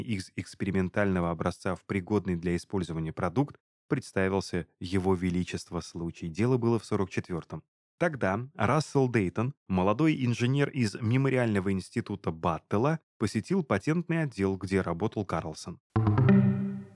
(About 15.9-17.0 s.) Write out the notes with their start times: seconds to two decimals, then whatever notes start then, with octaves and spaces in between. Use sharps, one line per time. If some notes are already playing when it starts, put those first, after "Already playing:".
15.96 A2
16.07 G#2
16.18 C3
16.29 G3